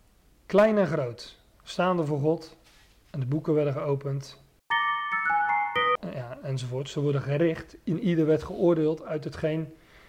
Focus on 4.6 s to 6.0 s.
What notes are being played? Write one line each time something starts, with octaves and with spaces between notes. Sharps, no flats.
A#5 D6 A6 A#6 C#7 G7
E6 A6 C#7
G#5 F#6
A#5 C#6 C7
B4 D#6 A#6 B6 D7 G7